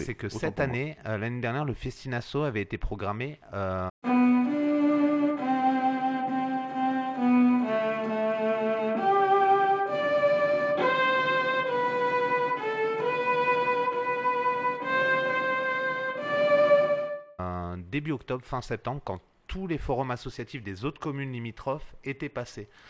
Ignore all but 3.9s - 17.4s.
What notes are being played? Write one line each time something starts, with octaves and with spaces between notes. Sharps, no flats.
B3
D4
C4
C4
C4
B3
A3
A3
G4
D5
C5
B4
A4
B4
B4
C5
C5
D5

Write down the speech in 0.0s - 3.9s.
c'est que Autant cette année, euh, l'année dernière, le Festinasso avait été programmé